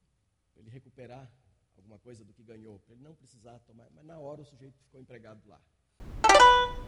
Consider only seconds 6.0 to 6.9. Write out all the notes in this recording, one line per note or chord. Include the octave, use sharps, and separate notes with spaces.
A4
G4
D5
B4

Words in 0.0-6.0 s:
para ele recuperar alguma coisa do que ganhou, para ele não precisar tomar. Mas na hora o sujeito ficou empregado lá.